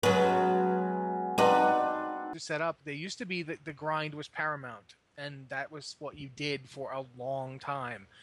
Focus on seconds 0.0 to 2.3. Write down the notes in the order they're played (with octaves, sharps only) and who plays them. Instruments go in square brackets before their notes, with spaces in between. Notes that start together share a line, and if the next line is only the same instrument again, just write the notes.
[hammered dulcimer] B2 G#3 C#4 [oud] F#3 B4
[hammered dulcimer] C4 D4 F#5 [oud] D#4 B4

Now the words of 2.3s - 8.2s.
are set up, they used to be that the grind was paramount, and that was what you did for a long time.